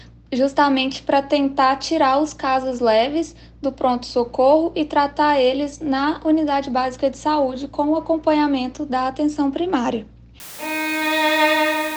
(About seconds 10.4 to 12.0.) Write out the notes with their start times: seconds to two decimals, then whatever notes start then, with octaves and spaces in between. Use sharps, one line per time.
10.62 D#4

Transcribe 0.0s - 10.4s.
justamente para tentar tirar os casos leves do pronto-socorro e tratar eles na unidade básica de saúde com o acompanhamento da atenção primária.